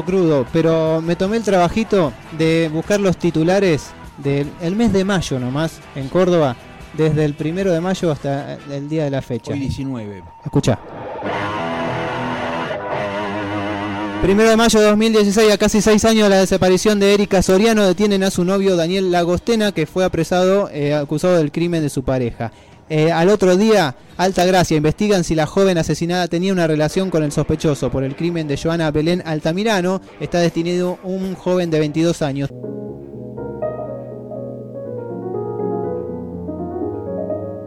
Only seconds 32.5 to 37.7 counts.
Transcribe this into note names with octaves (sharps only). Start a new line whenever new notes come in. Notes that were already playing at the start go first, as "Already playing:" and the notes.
Already playing: B2 G#3 C#4
G#3 C#4
C#2
B2 G#3
C#2 A#4
B2 G#3 D#5
D#5
B2 C#5
G#3 B3
D#5
B2 C#5
G#3 B3
C#5
A#2 B4
A#4
F#3 C#4 F4
F#4
A#2 G#4
A#4
F#3 C#4 G#4
F4
F2 B4
F3 B3
F2
D#4
F3 B3 F4
F#4
G#2 G#4
A#4
F#3 C#4 C#5
D#5
G#2 D#5
C#5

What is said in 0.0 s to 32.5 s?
crudo, pero me tomé el trabajito de buscar los titulares del el mes de mayo nomás en Córdoba, desde el primero de mayo hasta el día de la fecha. Hoy 19. Escucha. Primero de mayo de 2016, a casi seis años de la desaparición de Erika Soriano, detienen a su novio Daniel Lagostena, que fue apresado, eh, acusado del crimen de su pareja. Eh, al otro día, Alta Gracia, investigan si la joven asesinada tenía una relación con el sospechoso por el crimen de Joana Belén Altamirano. Está detenido un joven de 22 años,